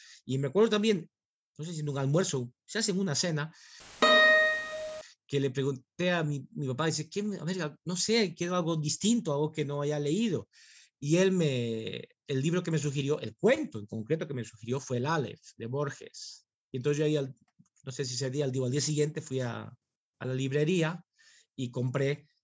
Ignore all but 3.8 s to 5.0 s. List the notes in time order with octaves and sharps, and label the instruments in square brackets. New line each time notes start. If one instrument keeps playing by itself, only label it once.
[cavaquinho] D#5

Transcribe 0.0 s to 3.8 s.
y me acuerdo también, no sé si en un almuerzo, se hace una cena,